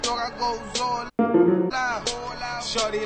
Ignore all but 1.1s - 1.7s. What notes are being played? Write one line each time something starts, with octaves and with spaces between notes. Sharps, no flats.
A#3
F3
F#3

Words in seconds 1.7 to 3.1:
out. Shorty